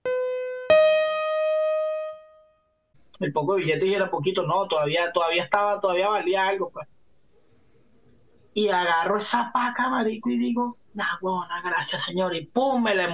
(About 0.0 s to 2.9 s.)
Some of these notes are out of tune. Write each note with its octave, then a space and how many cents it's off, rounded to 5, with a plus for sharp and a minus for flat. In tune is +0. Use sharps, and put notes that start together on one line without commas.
B4 +40
D#5 +0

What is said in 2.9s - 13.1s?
el, poco de billetes era poquito, no, todavía, todavía estaba, todavía valía algo, pues. Y agarro esa paca, marico, y digo, nah, buena, gracias, señor, y pum, me la